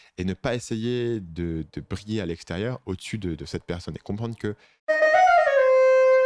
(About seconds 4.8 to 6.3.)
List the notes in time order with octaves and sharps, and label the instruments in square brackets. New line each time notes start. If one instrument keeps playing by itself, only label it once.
[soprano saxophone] D#5
D#5
F#5
F5
D#5
C#5
C5